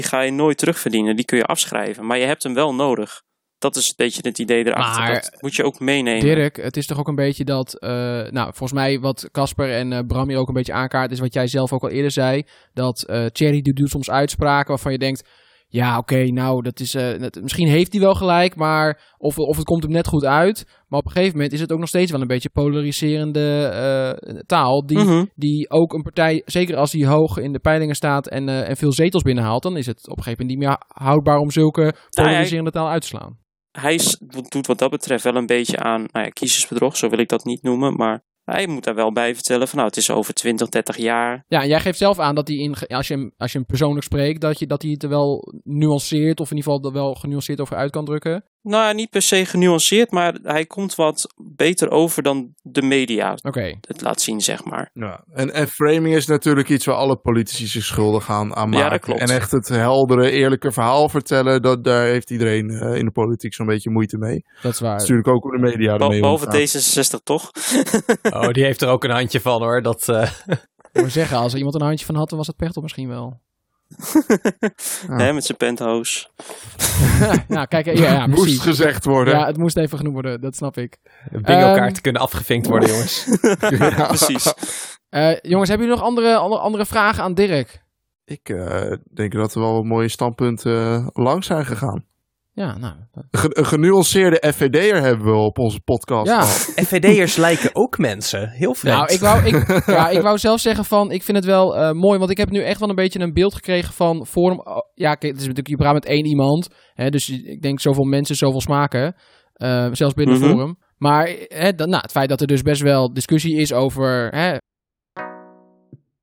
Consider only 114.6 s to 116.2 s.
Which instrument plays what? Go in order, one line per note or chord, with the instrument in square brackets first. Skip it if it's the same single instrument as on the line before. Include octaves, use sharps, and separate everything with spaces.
[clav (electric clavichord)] F#3 B3 D#4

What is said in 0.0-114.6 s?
ga je nooit terugverdienen. Die kun je afschrijven, maar je hebt hem wel nodig. Dat is een beetje het idee erachter. Maar- dat moet je ook meenemen. Dirk, het is toch ook een beetje dat, eh, nou, volgens mij wat Casper en eh, Bram hier ook een beetje aankaart, is wat jij zelf ook al eerder zei, dat eh Thierry die doet soms uitspraken waarvan je denkt, ja, oké, nou, dat is, dat- misschien heeft hij wel gelijk, maar of, of het komt hem net goed uit. Maar op een gegeven moment is het ook nog steeds wel een beetje polariserende taal, die, Mhm. die ook een partij, zeker als die hoog in de peilingen staat en, en veel zetels binnenhaalt, dan is het op een gegeven moment niet meer houdbaar om zulke polariserende taal uit te slaan. Hij doet wat dat betreft wel een beetje aan nou ja, kiezersbedrog, zo wil ik dat niet noemen. Maar hij moet daar wel bij vertellen van nou, het is over 20, 30 jaar. Ja, en jij geeft zelf aan dat hij, in, als, je hem, als je hem persoonlijk spreekt, dat, je, dat hij het er wel nuanceert, of in ieder geval er wel genuanceerd over uit kan drukken. Nou ja, niet per se genuanceerd, maar hij komt wat beter over dan de media Oké. het laat zien, zeg maar. Ja. En, en framing is natuurlijk iets waar alle politici zich schuldig aan, aan Ja, dat maken. klopt. En echt het heldere, eerlijke verhaal vertellen, dat, daar heeft iedereen eh, in de politiek zo'n beetje moeite mee. Dat is waar. Dat is natuurlijk ook hoe de media Behalve omgaan. D66 toch? Oh, die heeft er ook een handje van hoor. Dat, eh, Ik moet zeggen, als er iemand een handje van had, dan was het Pechtel misschien wel. Hè, met zijn penthouse. nou, kijk, ja, ja Moest precies. gezegd worden. Ja, het moest even genoemd worden, dat snap ik. bingo kaarten Ehm. kunnen afgevinkt worden, jongens. Ja. Precies. Eh, jongens, hebben jullie nog andere, andere, andere vragen aan Dirk? Ik eh, denk dat er wel wat mooie standpunten eh, lang zijn gegaan. Ja, nou. Een ge- Een genuanceerde FVD'er hebben we op onze podcast Ja. FVD'ers lijken ook mensen. Heel vreemd. Nou, ik wou, ik, ja, ik wou zelf zeggen van, ik vind het wel eh, mooi, want ik heb nu echt wel een beetje een beeld gekregen van Forum. oh, Ja, kijk, het is natuurlijk, je praat met één iemand, hè, dus ik denk zoveel mensen, zoveel smaken, eh, zelfs binnen Mhm. Forum. Maar hè, dan, nou, het feit dat er dus best wel discussie is over hè,